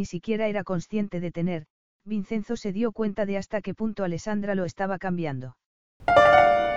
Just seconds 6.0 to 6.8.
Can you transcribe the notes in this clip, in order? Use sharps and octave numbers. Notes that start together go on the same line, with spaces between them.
F5
D5
F5
F#5
F5